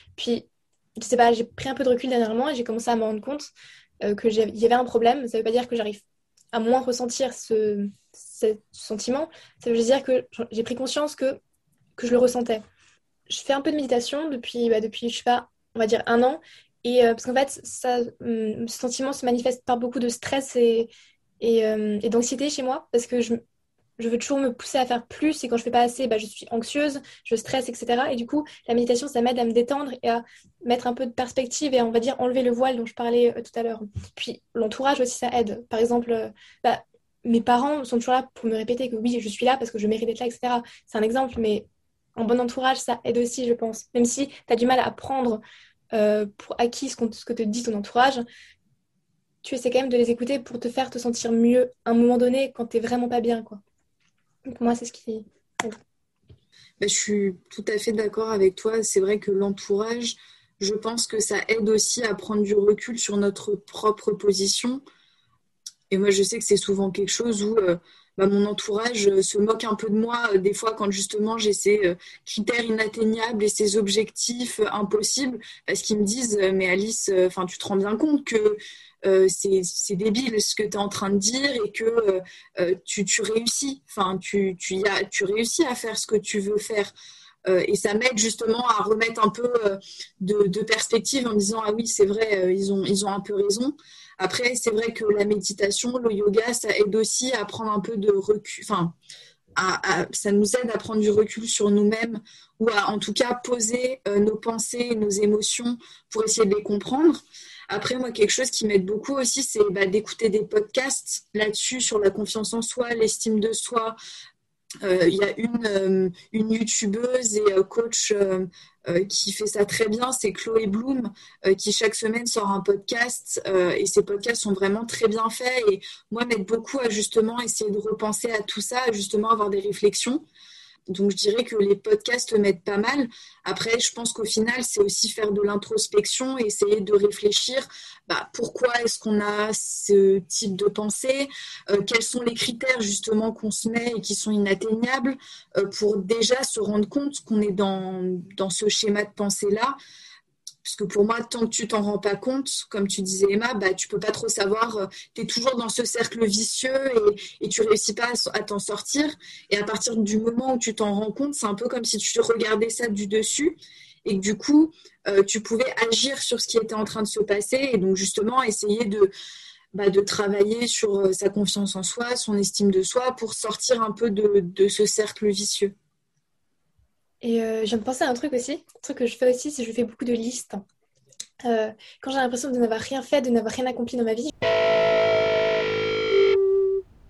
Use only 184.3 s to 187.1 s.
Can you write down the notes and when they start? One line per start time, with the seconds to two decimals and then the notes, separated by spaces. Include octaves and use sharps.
184.43 A4 B4 E5
186.10 G4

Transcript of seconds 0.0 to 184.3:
Puis je sais pas, j'ai pris un peu de recul dernièrement et j'ai commencé à me rendre compte euh, qu'il y avait un problème. Ça veut pas dire que j'arrive à moins ressentir ce, sentiment. Ça veut dire que j'ai pris conscience que je le ressentais je fais un peu de méditation depuis, bah, je sais pas, on va dire un an. Et euh, parce qu'en fait, hum, ce sentiment se manifeste par beaucoup de stress et, et, euh, et d'anxiété chez moi, parce que je, je, veux toujours me pousser à faire plus, et quand je fais pas assez, bah, je suis anxieuse, je stresse, etc. Et du coup, la méditation, ça m'aide à me détendre et à mettre un peu de perspective et on va dire enlever le voile dont je parlais euh, tout à l'heure. Puis l'entourage aussi, ça aide. Par exemple, bah, mes parents sont toujours là pour me répéter que oui, je suis là parce que je mérite d'être là, etc. C'est un exemple, mais un bon entourage, ça aide aussi, je pense. Même si tu as du mal à prendre euh, pour acquis ce, que te dit ton entourage, tu essaies quand même de les écouter pour te faire te sentir mieux à un moment donné quand tu vraiment pas bien. Quoi. Moi, c'est ce qui... Bah, je suis tout à fait d'accord avec toi. C'est vrai que l'entourage, je pense que ça aide aussi à prendre du recul sur notre propre position. Et moi, je sais que c'est souvent quelque chose où... Euh, bah, mon entourage euh, se moque un peu de moi euh, des fois quand justement j'ai ces critères inatteignables et ces objectifs impossibles parce qu'ils me disent mais Alice enfin tu te rends bien compte que c'est débile ce que tu es en train de dire et que tu, tu, réussis enfin tu, tu, as, tu réussis à faire ce que tu veux faire et ça m'aide justement à remettre un peu de, perspective en me disant ah oui c'est vrai ils ont ils ont un peu raison après, c'est vrai que la méditation, le yoga, ça aide aussi à prendre un peu de recul. Enfin, ça nous aide à prendre du recul sur nous-mêmes ou à en tout cas poser euh, nos pensées, nos émotions pour essayer de les comprendre. Après, moi, quelque chose qui m'aide beaucoup aussi, c'est bah, d'écouter des podcasts là-dessus sur la confiance en soi, l'estime de soi, euh, il y a une, euh, youtubeuse et euh, coach qui fait ça très bien, c'est Chloé Bloom, qui chaque semaine sort un podcast et ces podcasts sont vraiment très bien faits et moi m'aide beaucoup à justement essayer de repenser à tout ça, justement avoir des réflexions. Donc je dirais que les podcasts m'aident pas mal. Après, je pense qu'au final, c'est aussi faire de l'introspection essayer de réfléchir bah, pourquoi est-ce qu'on a ce type de pensée, euh, quels sont les critères justement qu'on se met et qui sont inatteignables euh, pour déjà se rendre compte qu'on est dans, dans ce schéma de pensée-là. Parce que pour moi, tant que tu t'en rends pas compte, comme tu disais Emma, bah, tu peux pas trop savoir, euh, tu es toujours dans ce cercle vicieux et, et tu réussis pas à, t'en sortir. Et à partir du moment où tu t'en rends compte, c'est un peu comme si tu regardais ça du dessus et que du coup, euh, tu pouvais agir sur ce qui était en train de se passer et donc justement essayer de, bah, travailler sur euh, sa confiance en soi, son estime de soi pour sortir un peu de ce cercle vicieux. Et euh, je de penser à un truc aussi. Un truc que je fais aussi, c'est que je fais beaucoup de listes. euh, quand j'ai l'impression de n'avoir rien fait, de n'avoir rien accompli dans ma vie,